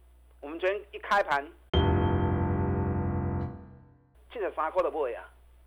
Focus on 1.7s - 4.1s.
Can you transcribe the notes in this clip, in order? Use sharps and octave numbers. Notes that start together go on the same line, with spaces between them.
F1 C2 G2 G7